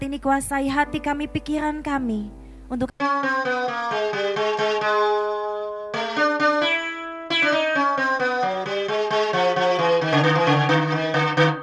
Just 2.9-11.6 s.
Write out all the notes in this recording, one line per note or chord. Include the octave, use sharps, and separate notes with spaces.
C#4
C4
B3
A#3
G#3
G3
G#3
G#3
G#3
A3
D4
D4
E4
E4
D4
D#4
C#4
C4
B3
F#3
G3
G#3
G#3
F3
F3
E3
D#3
C#3
D3
E3
C#3
D3
D#3
D3
D3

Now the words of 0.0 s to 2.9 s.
ini, kuasai hati kami, pikiran kami. Untuk